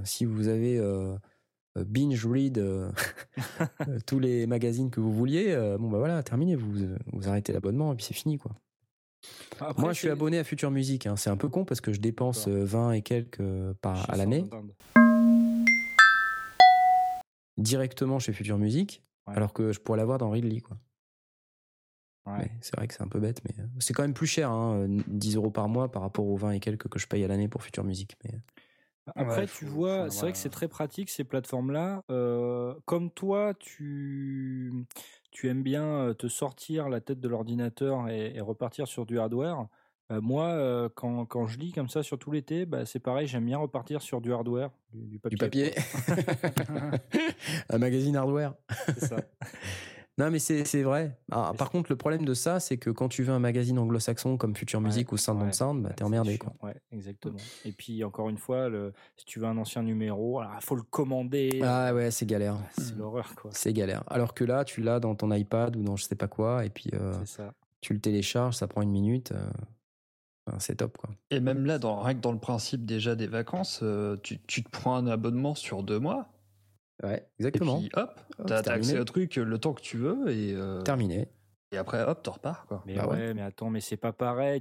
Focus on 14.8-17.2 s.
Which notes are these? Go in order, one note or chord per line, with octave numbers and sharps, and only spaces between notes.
A#3
C7
E6 G6 A6
F#5